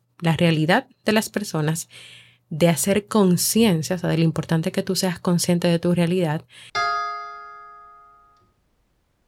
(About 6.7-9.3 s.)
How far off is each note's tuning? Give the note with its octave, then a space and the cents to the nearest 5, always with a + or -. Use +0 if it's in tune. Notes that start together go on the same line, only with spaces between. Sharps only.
G#4 +0 F5 +0